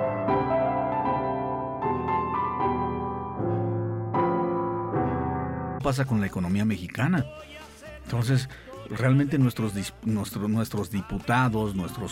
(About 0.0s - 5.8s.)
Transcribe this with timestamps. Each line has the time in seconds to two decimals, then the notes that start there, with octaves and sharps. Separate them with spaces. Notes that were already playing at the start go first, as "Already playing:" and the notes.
Already playing: A1 G2 D3 G3 C5 E5
0.27 D2 C3 G3 G5 B5
0.50 E5
0.65 F5
0.78 G5
0.92 A5
1.05 D2 C3 G3 G5 B5
1.82 E2 B2 G3 A5 C6
2.08 A5 C6
2.34 B5 D6
2.59 E2 B2 G3 G5 B5
3.36 A1 A2 F3
4.14 A1 A2 F3 G5 B5
4.91 E2 C3 E3 G3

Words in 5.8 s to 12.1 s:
pasa con la economía mexicana. Entonces, realmente nuestros, nuestro- nuestros diputados, nuestros